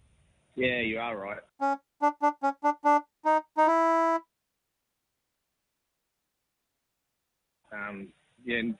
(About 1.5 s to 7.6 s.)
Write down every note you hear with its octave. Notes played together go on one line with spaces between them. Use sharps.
C#4
D4
D4
C#4
D4
D4
D#4
D#4
E4